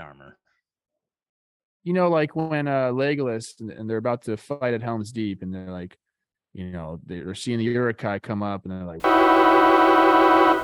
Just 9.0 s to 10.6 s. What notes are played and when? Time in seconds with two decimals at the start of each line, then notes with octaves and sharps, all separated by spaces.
9.04 D#4 E4 F#4 G4 B4 C#5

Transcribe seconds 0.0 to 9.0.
armor. you know like when uh legolas and they're about to fight at helm's deep and they're like you know they're seeing the Uruk-hai come up and they're like